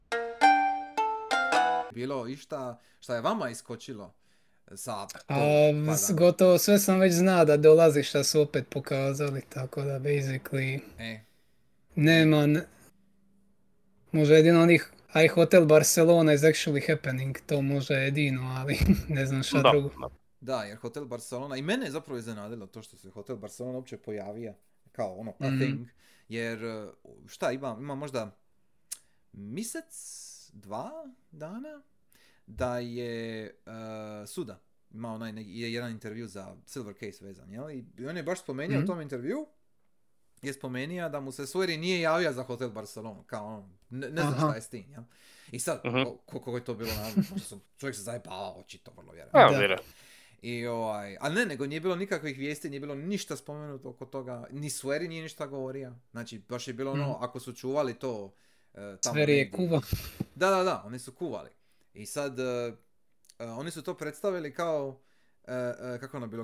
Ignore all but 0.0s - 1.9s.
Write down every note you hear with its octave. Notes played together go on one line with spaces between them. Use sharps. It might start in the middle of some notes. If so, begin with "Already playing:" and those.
A#3
D4 G5
A4
C4 F5
E3 B3 D#5 F#5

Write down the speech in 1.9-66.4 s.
bilo išta šta je vama iskočilo sa A tog s- pada? gotovo sve sam već zna da dolazi šta su opet pokazali, tako da basically E, nema, n- može jedino onih I Hotel Barcelona is actually happening, to može jedino, ali ne znam šta Da, drugo. da. da, jer Hotel Barcelona, i mene je zapravo iznenadilo to što se Hotel Barcelona uopće pojavio kao ono, a Mhm. thing, jer uh, šta ima, ima možda mjesec, dva dana, da je uh, Suda imao onaj je jedan intervju za Silver Case vezan, jel? I on je baš spomenuo Mhm. u tom intervju, je spomenuo da mu se Sueri nije javio za Hotel Barcelona, kao ono, ne, ne znam šta je s tim, jel? I sad, Mhm. ko- koliko je to bilo, možda čovjek se zajebavao, očito, vrlo vjerojatno. Da. vjerujem. I ovaj, ali ne, nego nije bilo nikakvih vijesti, nije bilo ništa spomenuto oko toga, ni Swery nije ništa govorio. Znači, baš je bilo ono, Mhm. ako su čuvali to e, tamo Sveri je kuva. Da, da, da, oni su kuvali. I sad, e, e, oni su to predstavili kao, kako ono bilo,